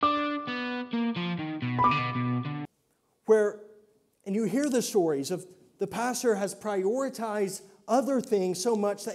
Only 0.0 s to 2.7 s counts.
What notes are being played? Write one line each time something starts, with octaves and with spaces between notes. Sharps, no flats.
D4 D6
B3
A#3
F3
D#3
B2
B5
B2 D6
D3
B2
B2
D3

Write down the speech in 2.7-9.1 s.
where, and you hear the stories of the pastor has prioritized other things so much that